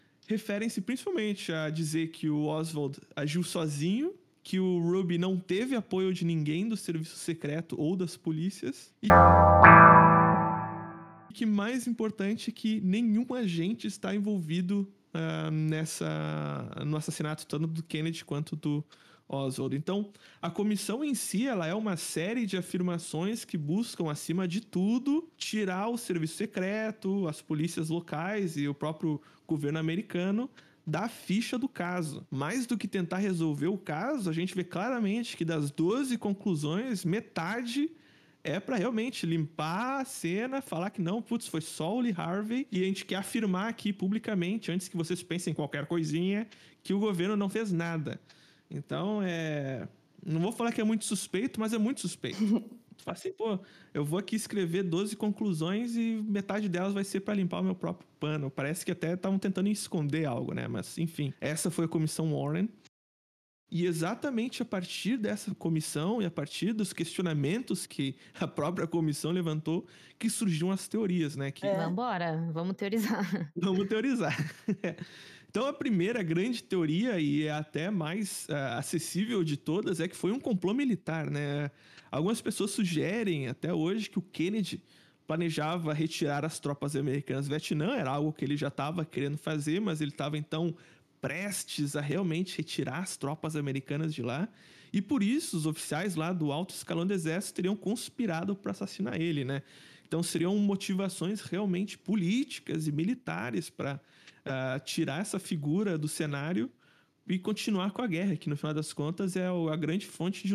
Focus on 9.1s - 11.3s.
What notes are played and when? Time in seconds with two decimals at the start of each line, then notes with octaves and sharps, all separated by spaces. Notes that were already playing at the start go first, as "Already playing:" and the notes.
Already playing: F2 E3 G3
9.62 A2 E3 G3